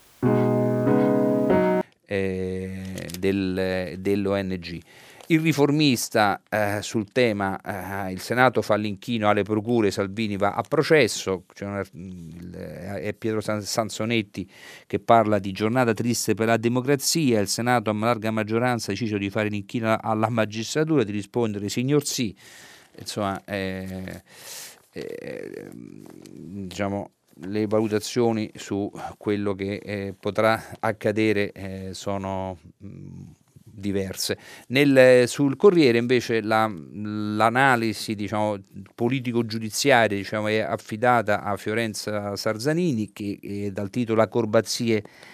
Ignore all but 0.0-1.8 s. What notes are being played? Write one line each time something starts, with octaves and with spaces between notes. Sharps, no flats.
B2 G#3 D#4
C#3 G#3 B3 D#4
F#3 D#4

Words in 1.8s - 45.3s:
eh, del, dell'ONG. Il riformista eh, sul tema, eh, il Senato fa l'inchino alle procure, Salvini va a processo, una, eh, è Pietro Sansonetti che parla di giornata triste per la democrazia, il Senato a larga maggioranza ha deciso di fare l'inchino alla magistratura, di rispondere signor sì, insomma, eh, eh, diciamo, le valutazioni su quello che eh, potrà accadere eh, sono mh, diverse. Nel, sul Corriere invece la, l'analisi diciamo, politico-giudiziaria diciamo, è affidata a Fiorenza Sarzanini che è dal titolo Acrobazie